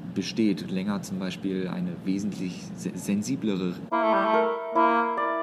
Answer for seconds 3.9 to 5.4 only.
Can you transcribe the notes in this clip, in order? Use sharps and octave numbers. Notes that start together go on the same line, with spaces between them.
A#3 E4
A3
G3
A3
A#4
A#3 E4
D5